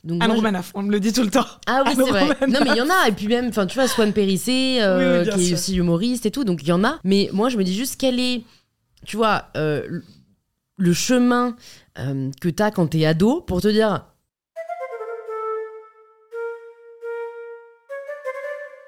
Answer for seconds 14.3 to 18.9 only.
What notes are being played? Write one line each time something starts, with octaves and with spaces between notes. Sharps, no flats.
E5
F5
C5
A#4
A4
A#4
A4
A#4
A#4
C#5
D5
C5
C#5
D5